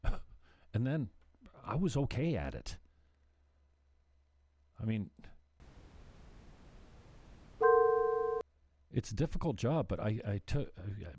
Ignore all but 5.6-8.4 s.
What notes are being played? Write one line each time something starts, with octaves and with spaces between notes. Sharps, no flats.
A4 A#4 F#5 C6 G6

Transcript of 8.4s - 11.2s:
it's a difficult job, but I, I took